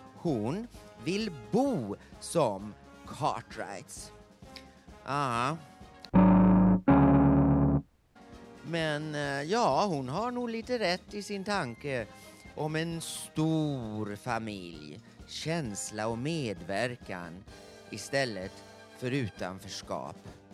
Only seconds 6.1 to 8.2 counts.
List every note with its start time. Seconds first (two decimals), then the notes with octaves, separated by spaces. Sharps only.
6.14 G#1 F#3 D4
6.88 D2 C#3 F#3 C#4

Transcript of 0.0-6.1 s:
hon vill bo som Cartwrights. Ja,